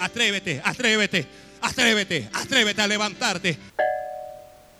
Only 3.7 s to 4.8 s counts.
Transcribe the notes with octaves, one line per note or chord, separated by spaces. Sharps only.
D5 D#5 F#5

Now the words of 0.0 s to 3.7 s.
Atrévete, atrévete, atrévete, atrévete a levantarte.